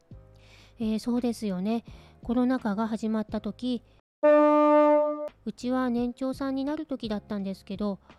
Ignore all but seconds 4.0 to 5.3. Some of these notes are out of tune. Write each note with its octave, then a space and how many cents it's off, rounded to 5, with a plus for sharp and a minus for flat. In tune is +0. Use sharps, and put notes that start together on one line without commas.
D4 +30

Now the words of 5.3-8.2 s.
うちは年長さんになる時だったんですけど